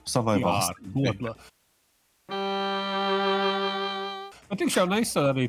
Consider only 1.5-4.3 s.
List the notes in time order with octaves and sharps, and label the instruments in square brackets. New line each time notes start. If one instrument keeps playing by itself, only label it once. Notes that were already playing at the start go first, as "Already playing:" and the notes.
[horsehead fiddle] G3 [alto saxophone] G4